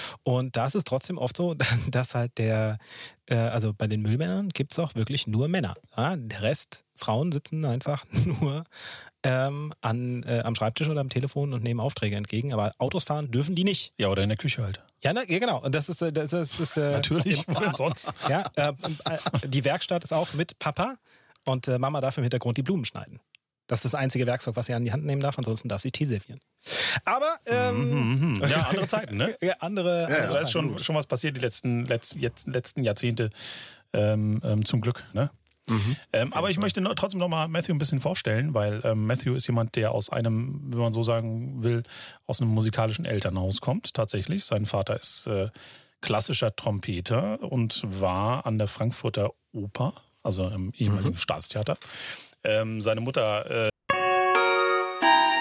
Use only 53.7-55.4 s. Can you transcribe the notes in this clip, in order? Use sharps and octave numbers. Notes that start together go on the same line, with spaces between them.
F#4 C#5
A#4 D#6
E4 G5 A#5